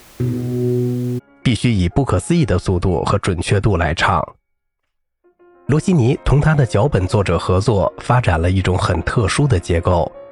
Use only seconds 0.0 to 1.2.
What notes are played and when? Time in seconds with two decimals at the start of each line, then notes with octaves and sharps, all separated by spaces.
0.20 B2